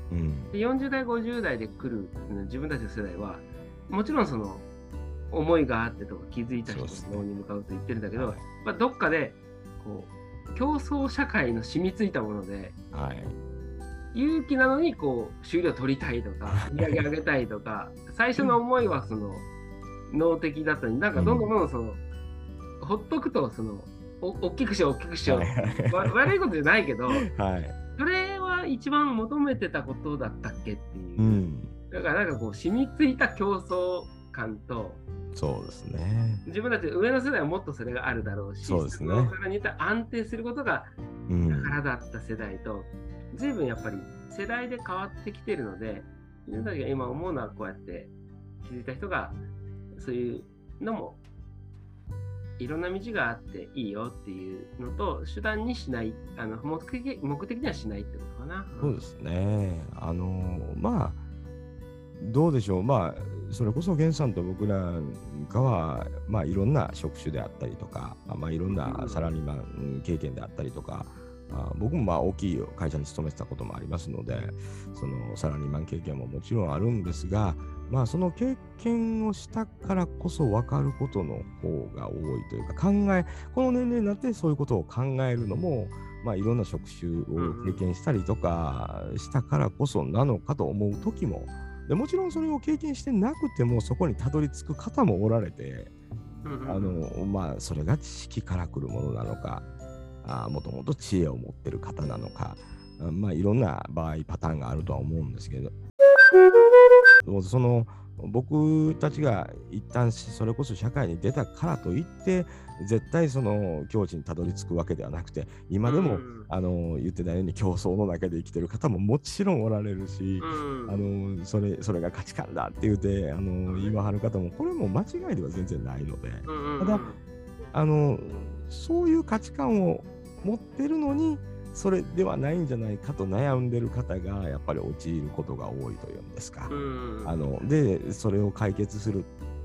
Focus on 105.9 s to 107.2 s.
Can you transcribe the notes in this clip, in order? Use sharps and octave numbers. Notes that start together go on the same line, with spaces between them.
C#5
G6
F#4
A#4
B4
B4
G6